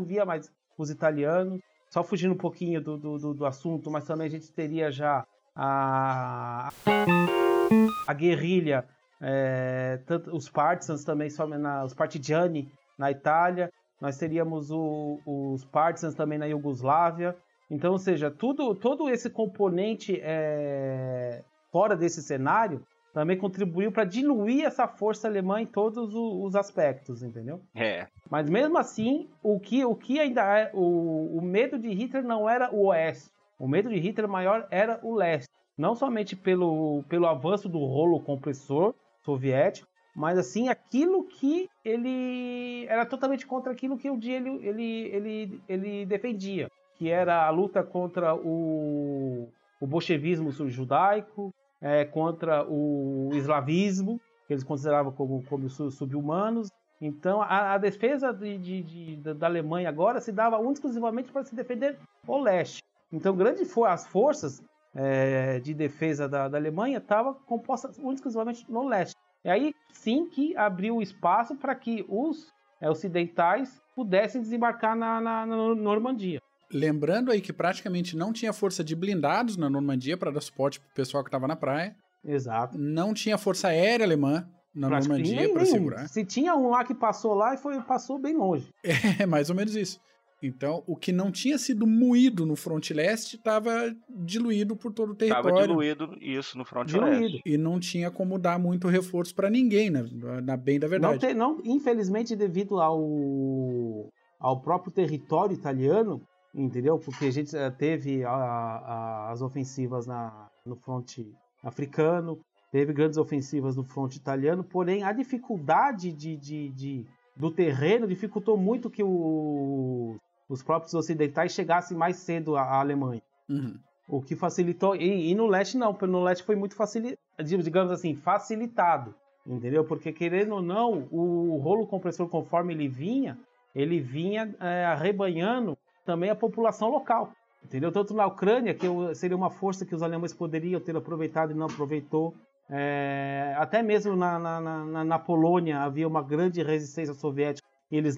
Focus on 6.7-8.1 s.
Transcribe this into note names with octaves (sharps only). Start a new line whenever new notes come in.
G#3 G#4 C#5 F#5
F3 A5 D#6
F4 G4 A#4 C#5 A#5
A3
D#6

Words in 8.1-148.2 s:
a guerrilha, é, tanto, os partisans também, na, os partigiani na Itália. Nós teríamos o, os partisans também na Iugoslávia. Então, ou seja, tudo, todo esse componente é, fora desse cenário também contribuiu para diluir essa força alemã em todos os aspectos, entendeu? É. Mas mesmo assim, o que, o que ainda é. O, o medo de Hitler não era o oeste. O medo de Hitler maior era o leste. Não somente pelo, pelo avanço do rolo compressor soviético, mas assim, aquilo que ele era totalmente contra aquilo que o dia ele, ele, ele, ele defendia que era a luta contra o, o bolchevismo judaico, é, contra o eslavismo, que eles consideravam como, como sub-humanos. Então, a, a defesa de, de, de, da Alemanha agora se dava exclusivamente para se defender o leste. Então, grande for as forças é, de defesa da, da Alemanha estavam compostas exclusivamente no leste. E aí sim que abriu espaço para que os é, ocidentais pudessem desembarcar na, na, na Normandia. Lembrando aí que praticamente não tinha força de blindados na Normandia para dar suporte pro pessoal que estava na praia. Exato. Não tinha força aérea alemã na Normandia para segurar. Se tinha um lá que passou lá e foi passou bem longe. É, mais ou menos isso. Então, o que não tinha sido moído no fronte leste estava diluído por todo o território. Estava diluído isso no fronte diluído. leste. E não tinha como dar muito reforço para ninguém, né? na bem da verdade. Não, te, não, infelizmente, devido ao, ao próprio território italiano, entendeu? Porque a gente eh, teve a, a, as ofensivas na, no fronte africano, teve grandes ofensivas no fronte italiano, porém a dificuldade de, de, de do terreno dificultou muito que o, os próprios ocidentais chegassem mais cedo à, à Alemanha. Uhum. O que facilitou. E, e, no leste não, no leste foi muito facilitado, digamos assim, facilitado. Entendeu? Porque querendo ou não, o rolo compressor, conforme ele vinha, ele vinha é, arrebanhando também a população local. Entendeu? Tanto na Ucrânia, que seria uma força que os alemães poderiam ter aproveitado e não aproveitou. É, até mesmo na, na, na, na, Polônia havia uma grande resistência soviética e eles